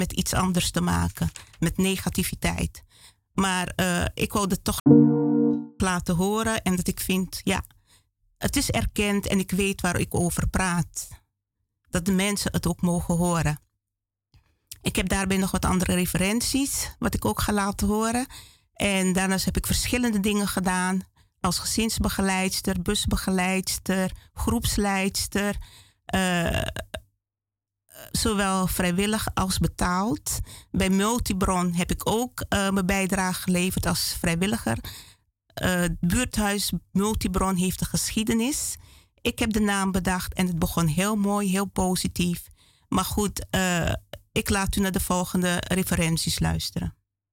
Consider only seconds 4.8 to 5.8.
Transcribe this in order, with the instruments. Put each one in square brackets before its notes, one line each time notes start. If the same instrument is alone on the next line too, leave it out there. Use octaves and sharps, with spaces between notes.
[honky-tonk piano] D3 A#3